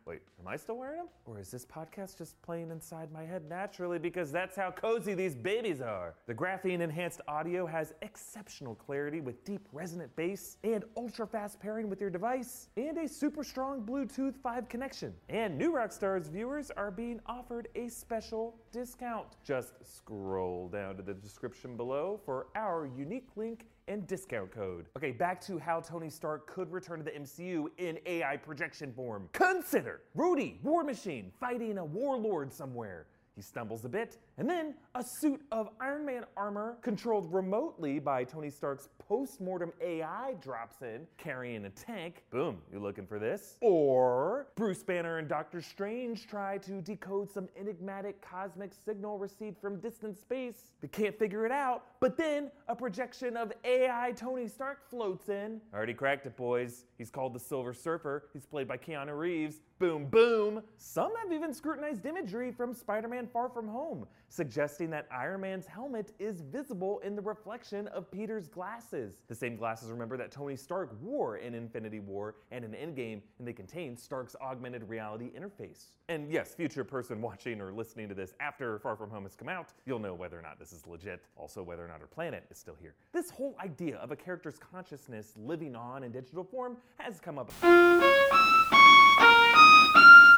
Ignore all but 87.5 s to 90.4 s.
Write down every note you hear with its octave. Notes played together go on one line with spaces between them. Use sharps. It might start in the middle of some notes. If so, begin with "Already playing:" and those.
F4
C#5
E6
C#6
A#4
D#6
F6